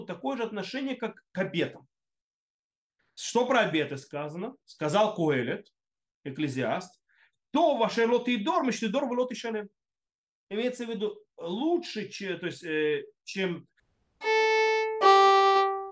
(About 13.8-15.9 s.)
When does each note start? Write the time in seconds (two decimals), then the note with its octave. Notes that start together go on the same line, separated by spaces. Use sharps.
14.23 A4
15.03 G4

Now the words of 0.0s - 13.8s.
такое же отношение, как к обетам. Что про обеты сказано? Сказал Коэлет, экклезиаст, то ваше лот и дор, мечты дор, лот и шалем имеется в виду лучше, чем, то есть, э, чем,